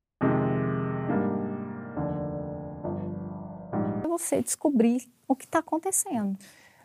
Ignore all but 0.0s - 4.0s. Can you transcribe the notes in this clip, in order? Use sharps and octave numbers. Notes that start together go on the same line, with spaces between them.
F2 C3 D#3 G#3
G#2 G3 A#3 D4
F1 D#2 D3
G1 G2 F3
A#1 G#2 G3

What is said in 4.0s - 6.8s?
a você descobrir o que está acontecendo.